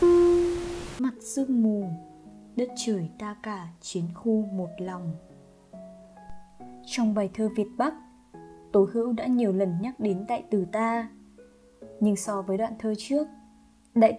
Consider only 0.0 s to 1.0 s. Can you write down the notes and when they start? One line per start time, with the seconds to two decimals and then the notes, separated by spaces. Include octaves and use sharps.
0.02 F4